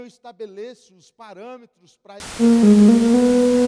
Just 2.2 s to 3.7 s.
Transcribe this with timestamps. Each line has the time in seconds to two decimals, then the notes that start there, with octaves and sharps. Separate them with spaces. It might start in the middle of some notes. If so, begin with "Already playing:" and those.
2.39 A#3
2.63 G#3
2.76 G#3
2.89 A#3
3.00 A#3
3.14 B3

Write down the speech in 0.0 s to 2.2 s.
eu estabeleço os parâmetros para